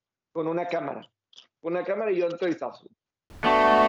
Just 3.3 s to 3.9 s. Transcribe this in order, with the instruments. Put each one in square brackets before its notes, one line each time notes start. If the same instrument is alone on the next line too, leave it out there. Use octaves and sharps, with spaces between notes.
[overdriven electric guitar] A3 [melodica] B3 D4 F#4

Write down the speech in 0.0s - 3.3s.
con una cámara. Una cámara y yo entrevistaba.